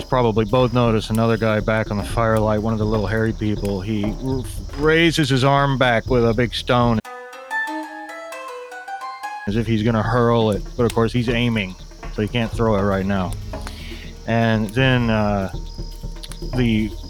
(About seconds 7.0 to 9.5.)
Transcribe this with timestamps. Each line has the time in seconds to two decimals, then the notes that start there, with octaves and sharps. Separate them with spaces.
7.05 B3
7.33 C4
7.51 A5
7.67 D#4
7.83 G#5
8.09 E5
8.32 C5
8.48 B4
8.72 F#5
8.88 G5
9.01 C6
9.23 G#5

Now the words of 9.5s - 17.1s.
as if he's gonna hurl it, but of course he's aiming, so he can't throw it right now. And then uh, the